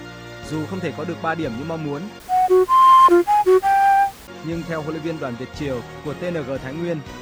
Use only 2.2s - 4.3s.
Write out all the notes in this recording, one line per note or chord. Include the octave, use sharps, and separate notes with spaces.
F#5
F#4
C6
F4
G#5
F#4
G5